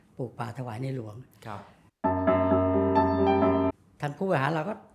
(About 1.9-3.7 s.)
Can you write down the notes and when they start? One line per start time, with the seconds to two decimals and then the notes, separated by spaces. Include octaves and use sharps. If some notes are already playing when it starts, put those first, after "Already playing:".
2.04 F#2 A5
2.27 F#2
2.51 F#2
2.73 G3
2.95 F#2 A5
3.18 G3
3.27 G5
3.42 F#2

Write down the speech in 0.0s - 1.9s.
ปลูกป่าถวายในหลวงครับ